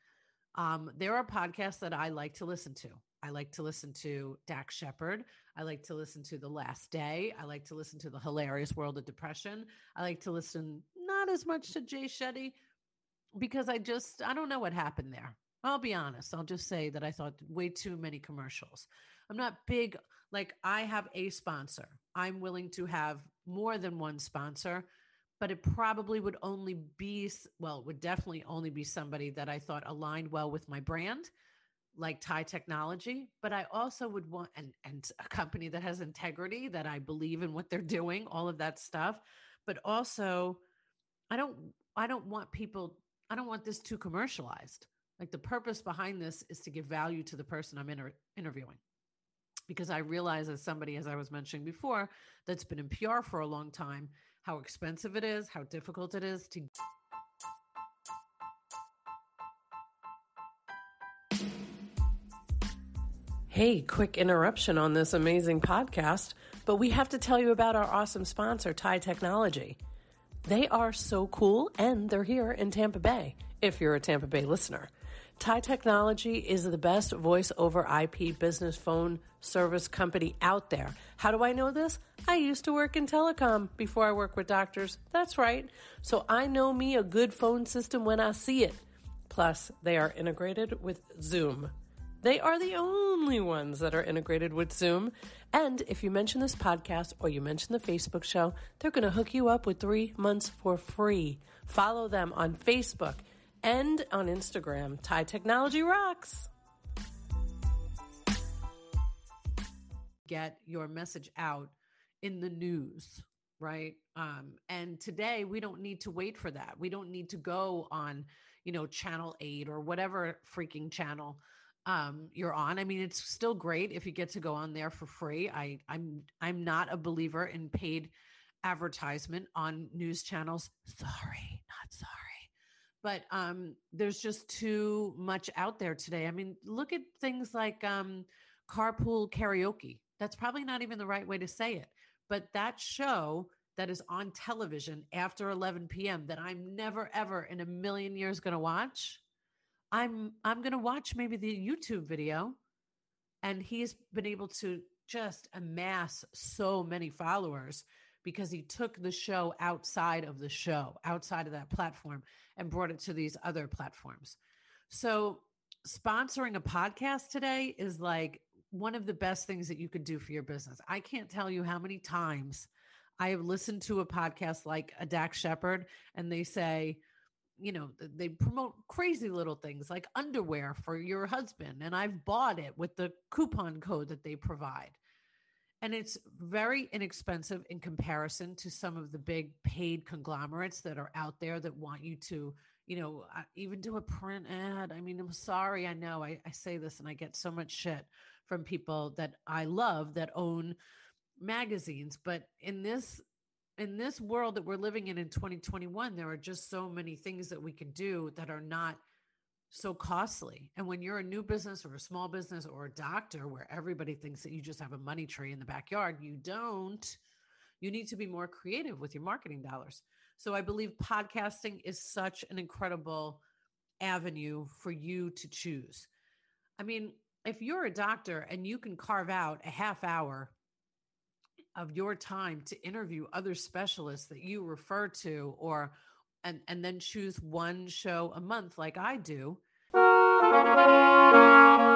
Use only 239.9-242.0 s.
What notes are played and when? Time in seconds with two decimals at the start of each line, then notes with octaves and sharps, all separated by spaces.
239.95 F#4 A#4
240.40 F4 A4
240.51 A#3 C#4
240.63 A#3 C#4
240.75 C#4 F4
240.86 C#4 F4
241.32 A#3 C#4
241.77 A#3 C#4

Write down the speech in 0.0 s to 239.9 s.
Um, there are podcasts that I like to listen to. I like to listen to Dax Shepard. I like to listen to The Last Day. I like to listen to The Hilarious World of Depression. I like to listen not as much to Jay Shetty because I just, I don't know what happened there. I'll be honest. I'll just say that I thought way too many commercials. I'm not big, like, I have a sponsor. I'm willing to have more than one sponsor, but it probably would only be, well, it would definitely only be somebody that I thought aligned well with my brand, like TIE Technology. But I also would want, and, and a company that has integrity, that I believe in what they're doing, all of that stuff. But also, I don't, I don't want people, I don't want this too commercialized. Like the purpose behind this is to give value to the person I'm inter- interviewing. Because I realize, as somebody, as I was mentioning before, that's been in PR for a long time, how expensive it is, how difficult it is to. Hey, quick interruption on this amazing podcast, but we have to tell you about our awesome sponsor, TIE Technology. They are so cool and they're here in Tampa Bay, if you're a Tampa Bay listener. TIE Technology is the best voice over IP business phone service company out there. How do I know this? I used to work in telecom before I work with doctors. That's right. So I know me a good phone system when I see it. Plus, they are integrated with Zoom. They are the only ones that are integrated with Zoom. And if you mention this podcast or you mention the Facebook show, they're going to hook you up with three months for free. Follow them on Facebook and on Instagram. TIE Technology Rocks. Get your message out in the news, right? Um, and today we don't need to wait for that. We don't need to go on, you know, channel eight or whatever freaking channel um you're on i mean it's still great if you get to go on there for free i i'm i'm not a believer in paid advertisement on news channels sorry not sorry but um, there's just too much out there today. I mean, look at things like um, carpool karaoke. That's probably not even the right way to say it, but that show that is on television after 11 p.m. that I'm never ever in a million years going to watch. I'm I'm going to watch maybe the YouTube video, and he's been able to just amass so many followers because he took the show outside of the show, outside of that platform, and brought it to these other platforms. So, sponsoring a podcast today is like one of the best things that you could do for your business. I can't tell you how many times I have listened to a podcast like a Dax Shepard, and they say, you know, they promote crazy little things like underwear for your husband. And I've bought it with the coupon code that they provide and it's very inexpensive in comparison to some of the big paid conglomerates that are out there that want you to you know uh, even do a print ad. I mean i'm sorry i know I, I, say this and i get so much shit from people that i love that own magazines but in this in this world that we're living in in 2021 there are just so many things that we can do that are not so costly. And when you're a new business or a small business or a doctor where everybody thinks that you just have a money tree in the backyard, you don't. You need to be more creative with your marketing dollars. So I believe podcasting is such an incredible avenue for you to choose. I mean, if you're a doctor and you can carve out a half hour of your time to interview other specialists that you refer to or and and then choose one show a month like I do